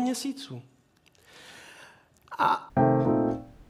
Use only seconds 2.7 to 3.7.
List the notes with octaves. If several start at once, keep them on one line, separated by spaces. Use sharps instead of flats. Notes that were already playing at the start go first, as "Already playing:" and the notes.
C3 D#3 A3 G5
A#2 A3 C4 D#4